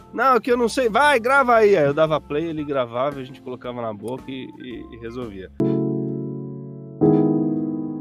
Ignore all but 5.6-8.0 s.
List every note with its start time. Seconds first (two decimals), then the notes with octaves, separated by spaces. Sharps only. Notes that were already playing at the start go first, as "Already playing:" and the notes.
Already playing: C#3 F#3 A3 E4
7.01 D#3 G#3 B3 E4 G#4